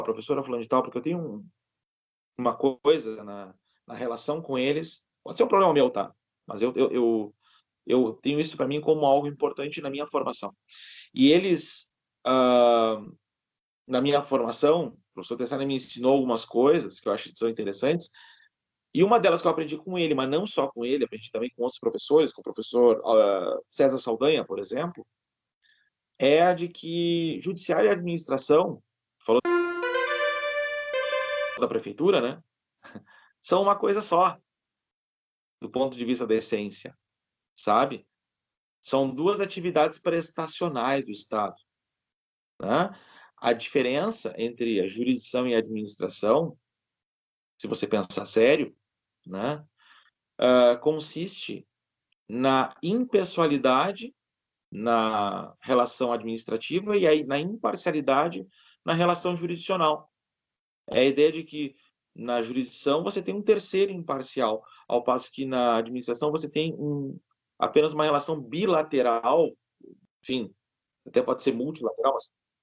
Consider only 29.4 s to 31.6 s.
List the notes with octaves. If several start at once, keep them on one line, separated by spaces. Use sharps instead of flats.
F4
B4
C5
D5
C5
D5
C5
D5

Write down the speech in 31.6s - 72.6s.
da prefeitura, né? São uma coisa só, do ponto de vista da essência, sabe? São duas atividades prestacionais do Estado. Né? A diferença entre a jurisdição e a administração, se você pensar sério, né? uh, consiste na impessoalidade na relação administrativa e aí na imparcialidade na relação jurisdicional. É a ideia de que na jurisdição você tem um terceiro imparcial, ao passo que na administração você tem um, apenas uma relação bilateral, enfim, até pode ser multilateral, mas